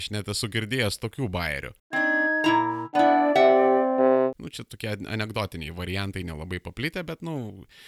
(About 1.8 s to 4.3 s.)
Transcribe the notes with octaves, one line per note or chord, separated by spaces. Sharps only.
C4 D4 D#4 G#6
A#2 E4 A#5
B3 D4 E4 D5 F#5
C4 G4 E5 F#5
C3